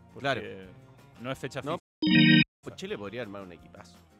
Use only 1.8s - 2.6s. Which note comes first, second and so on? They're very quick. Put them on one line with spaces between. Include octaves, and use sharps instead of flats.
D#4 F#3 A#3 D#3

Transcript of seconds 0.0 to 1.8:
Claro. No es fecha No, FIFA.